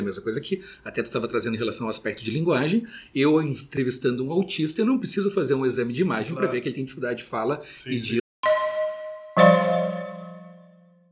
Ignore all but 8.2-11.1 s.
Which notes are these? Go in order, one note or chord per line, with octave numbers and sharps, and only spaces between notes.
D#5 C6
F3 G3 C5 D5 F5 C6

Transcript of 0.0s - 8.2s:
É a mesma coisa que até tu estava trazendo em relação ao aspecto de linguagem. Eu entrevistando um autista, eu não preciso fazer um exame de imagem para Claro. ver que ele tem dificuldade de fala Sim, e de sim.